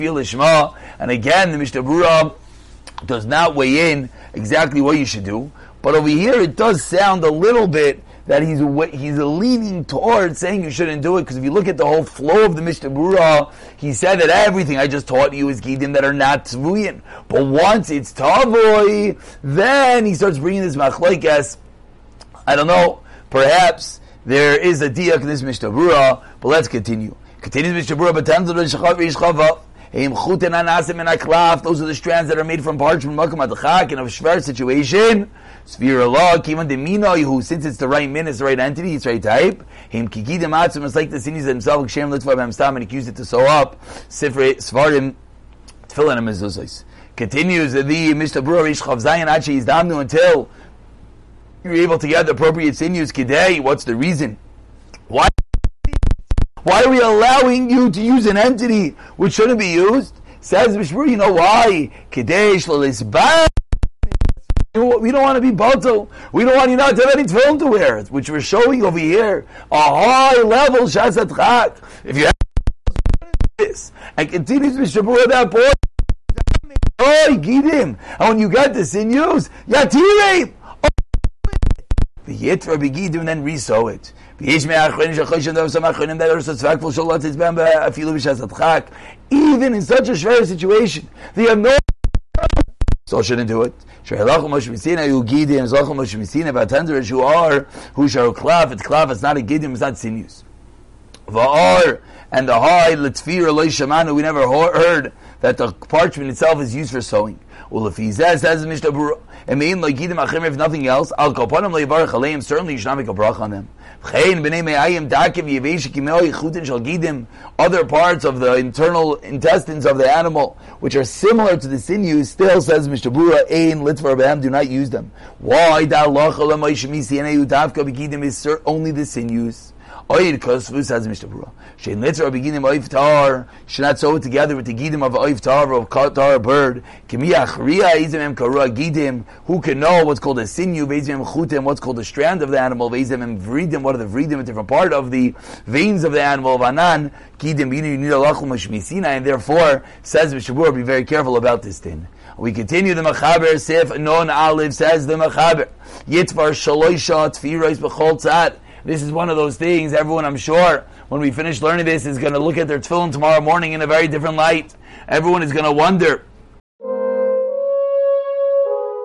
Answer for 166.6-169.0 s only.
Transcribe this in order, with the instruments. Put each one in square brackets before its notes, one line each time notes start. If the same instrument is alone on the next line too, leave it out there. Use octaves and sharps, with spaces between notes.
[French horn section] G#3 B3 A#4 C5
C#5
G#4 B4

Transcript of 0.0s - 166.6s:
and again, the Mishnah Brura does not weigh in exactly what you should do. But over here, it does sound a little bit that he's he's leaning towards saying you shouldn't do it because if you look at the whole flow of the Mishnah Brura, he said that everything I just taught you is gidim that are not tvuyin. But once it's tavoy, then he starts bringing this machlekes. I don't know. Perhaps there is a diak in this Mishnah Brura, but let's continue. Continues Mishnah Brura, but those are the strands that are made from parchment, makam adchak, in a shver situation. Sphere law, kiman demino, who since it's the right min, it's the right entity, it's the right type. Him kikidim atzim, it's like the sinis themselves, shem litzvah b'amstam, and he used it to sew up. Sifre svarim, tefillin and mezuzos. Continues the Mishnah Brura Rish Chav Zayin Achi is damnu until you're able to get the appropriate sinews kidei. What's the reason? Why? Are we allowing you to use an entity which shouldn't be used? Says Mishmur, you know why? Kadesh we don't want to be batal. We don't want you not to have any tefillin to wear, which we're showing over here. A high level shazat chak. If you have this, and continues Mishmur at that point, oh, him. And when you get this in use, yatirei. The yitra begidim and then resow it. Even in such a shver situation, they have no so shouldn't do it. Vatandrish, who are, who shall klav, it's klav, it's not a gidim, it's not sinews. Va'ar, and the high, Litzfir, Eloi Shamanu, we never heard that the parchment itself is used for sewing. Well, if he says, says the Mishnah Berurah, and mean like Gidim Achim, if nothing else, Al Koponim Leivarach Aleim, certainly you should not make a brach on them. Other parts of the internal intestines of the animal, which are similar to the sinews, still says Mishabura, Ein Litvar do not use them. Why? Is only the sinews. Oid Kosvu says Mishnah Berurah. Shein Litzer beginning Oiv Tar should not sew it together with the gidim of Oiv Tar or Tar bird. Kimiach Ria Izim Em Karua Gidim. Who can know what's called a sinew? Bezim Chutim. What's called a strand of the animal? Bezim Em Vridim. What are the Vridim? A different part of the veins of the animal. Vanan Gidim. You need a lachum Mishmisina, and therefore says Mishnah. Be very careful about this thing. We continue the Machaber Sif Non Aleph says the Machaber Yitvar Shaloisha Tfirais B'chol Tzad. This is one of those things. Everyone, I'm sure, when we finish learning this, is going to look at their tefillin tomorrow morning in a very different light. Everyone is going to wonder.